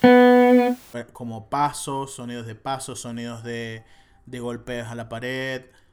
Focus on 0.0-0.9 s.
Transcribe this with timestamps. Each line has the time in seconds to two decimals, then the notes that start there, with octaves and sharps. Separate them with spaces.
0.04 B3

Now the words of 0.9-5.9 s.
como pasos, sonidos de pasos, sonidos de, de golpes a la pared,